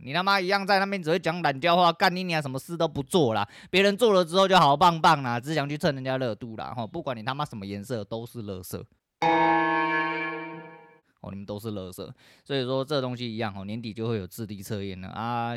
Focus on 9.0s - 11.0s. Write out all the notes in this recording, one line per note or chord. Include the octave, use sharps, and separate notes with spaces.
D#3 E3 G#5 A#5